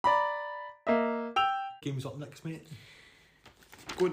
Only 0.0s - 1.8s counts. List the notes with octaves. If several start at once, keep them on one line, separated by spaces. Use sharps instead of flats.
D5 A#5 B5
A#3 D#5 E5
G5 E6 F7